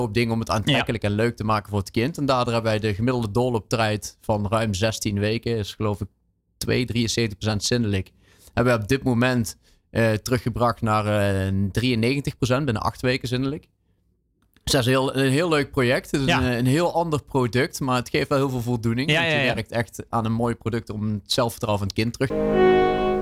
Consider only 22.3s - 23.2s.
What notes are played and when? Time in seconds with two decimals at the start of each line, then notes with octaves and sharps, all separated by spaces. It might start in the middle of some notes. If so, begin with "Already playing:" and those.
Already playing: D#3 G#3 C4
22.52 F#4